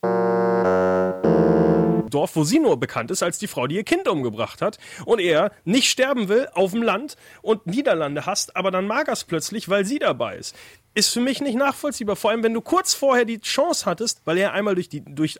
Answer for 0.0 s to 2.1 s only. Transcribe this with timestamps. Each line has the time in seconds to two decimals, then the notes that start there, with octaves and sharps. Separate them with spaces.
0.03 A#2 F#3
0.64 F#2
1.24 D#2 E3 F3 A3